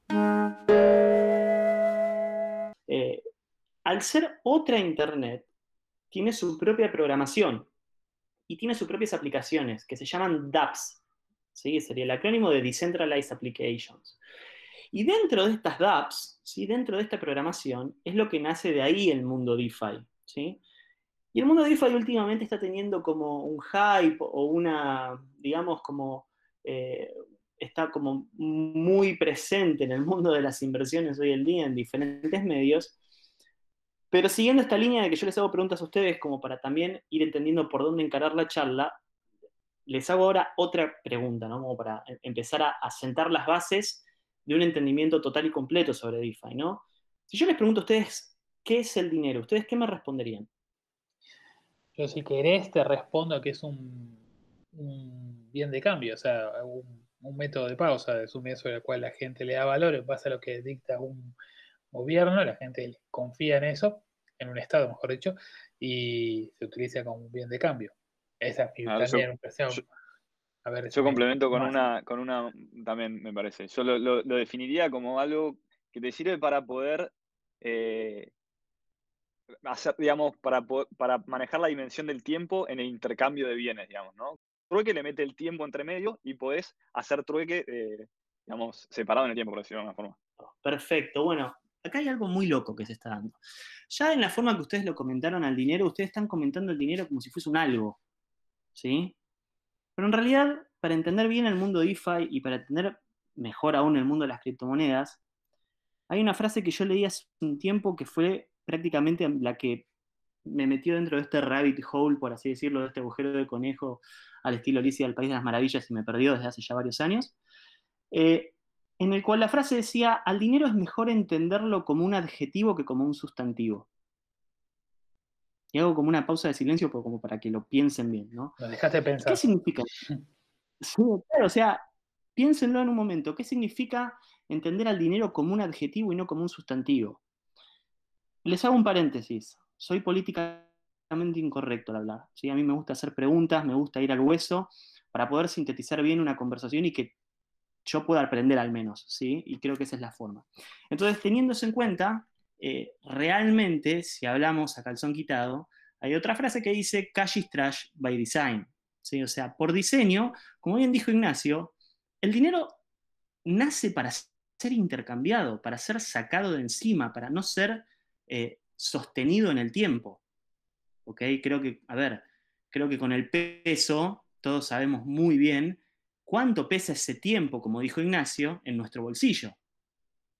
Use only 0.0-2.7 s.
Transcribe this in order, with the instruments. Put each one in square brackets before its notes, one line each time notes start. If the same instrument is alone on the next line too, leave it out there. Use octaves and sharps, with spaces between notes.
[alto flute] G#3 [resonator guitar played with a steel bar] D#4
[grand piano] G#3 [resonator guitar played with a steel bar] G#4 A#4 D5 [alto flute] E5